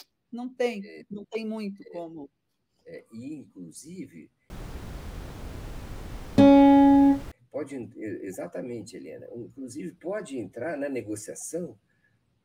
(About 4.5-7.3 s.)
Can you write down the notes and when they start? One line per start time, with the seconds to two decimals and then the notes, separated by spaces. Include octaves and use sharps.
6.38 C#4